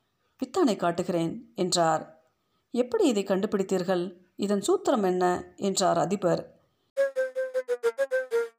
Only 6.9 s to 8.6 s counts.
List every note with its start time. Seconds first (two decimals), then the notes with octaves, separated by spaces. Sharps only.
6.97 C#5
7.16 C5
7.36 C5
7.54 C5
7.68 B4
7.83 A#4
7.98 C#5
8.11 C5
8.32 A#4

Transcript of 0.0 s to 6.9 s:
பித்தானை காட்டுகிறேன் என்றார். எப்படி இதை கண்டுபிடித்தீர்கள்? இதன் சூத்திரம் என்ன? என்றார் அதிபர்.